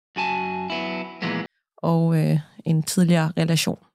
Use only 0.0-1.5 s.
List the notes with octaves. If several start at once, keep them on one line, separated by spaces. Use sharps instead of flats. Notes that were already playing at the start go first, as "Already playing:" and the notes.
F#2 F#4 G#5 A5
F#3 B3 E4
A#2 E3 F3 G#3 B3